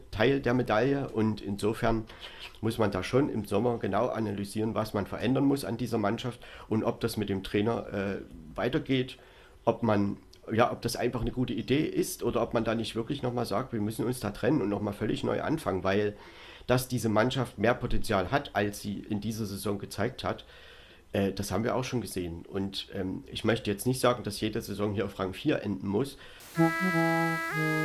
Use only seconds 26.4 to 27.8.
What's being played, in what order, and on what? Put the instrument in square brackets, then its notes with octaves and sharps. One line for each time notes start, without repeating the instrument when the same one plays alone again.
[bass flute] E3 [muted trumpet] E4
[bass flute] F#3
E3
[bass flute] D#3 [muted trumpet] G#4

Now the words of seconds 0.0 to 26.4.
Teil der Medaille und insofern muss man da schon im Sommer genau analysieren, was man verändern muss an dieser Mannschaft und ob das mit dem Trainer äh, weitergeht, ob man ja, ob das einfach eine gute Idee ist oder ob man da nicht wirklich nochmal sagt, wir müssen uns da trennen und nochmal völlig neu anfangen, weil dass diese Mannschaft mehr Potenzial hat, als sie in dieser Saison gezeigt hat, äh, das haben wir auch schon gesehen. Und ähm, ich möchte jetzt nicht sagen, dass jede Saison hier auf Rang 4 enden muss.